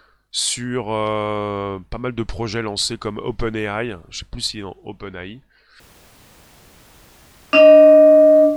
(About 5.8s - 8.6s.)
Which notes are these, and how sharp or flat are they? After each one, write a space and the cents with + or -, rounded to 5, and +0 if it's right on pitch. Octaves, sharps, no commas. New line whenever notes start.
D4 +0 D#5 +0